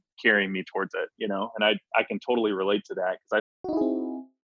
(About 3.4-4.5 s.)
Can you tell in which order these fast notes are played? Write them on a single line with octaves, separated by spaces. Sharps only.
F#4 D#4 E4 G#4 C4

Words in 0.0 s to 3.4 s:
carrying me towards it you know and i i can totally relate to that because